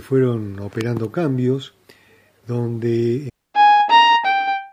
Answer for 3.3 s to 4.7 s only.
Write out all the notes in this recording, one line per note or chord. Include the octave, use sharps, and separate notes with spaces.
G#5
A#5
G5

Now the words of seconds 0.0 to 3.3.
fueron operando cambios donde